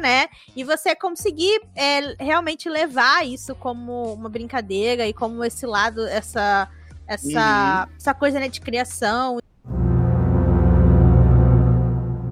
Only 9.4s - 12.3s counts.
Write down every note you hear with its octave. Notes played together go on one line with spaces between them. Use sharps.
C2 F2 B2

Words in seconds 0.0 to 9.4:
né? E você conseguir é, realmente levar isso como uma brincadeira e como esse lado, essa essa, essa coisa né, de criação